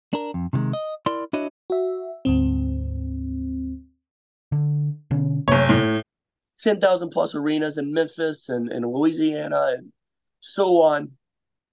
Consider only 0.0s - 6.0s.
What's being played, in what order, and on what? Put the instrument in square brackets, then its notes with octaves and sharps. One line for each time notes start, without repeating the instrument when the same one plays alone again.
[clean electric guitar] D4 A#4
F2
C3 D#3 F#3 G#3
D#5
E4 A#4 D5 C6
D4 E4 F#4 C#5 D#5
[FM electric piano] F#4 E5
D2 G#2 C4
[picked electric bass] D3
B2 D3 C#4
[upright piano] F#1 C#5 [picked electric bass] C3 A3 A#3
[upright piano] A2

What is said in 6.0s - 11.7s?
ten thousand plus arenas in Memphis and, and Louisiana and so on,